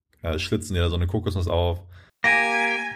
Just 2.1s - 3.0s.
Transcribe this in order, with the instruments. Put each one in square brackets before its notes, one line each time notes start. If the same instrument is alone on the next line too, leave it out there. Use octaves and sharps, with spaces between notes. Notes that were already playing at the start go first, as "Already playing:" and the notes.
[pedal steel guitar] A#3 G4 [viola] G#5 [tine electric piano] A#6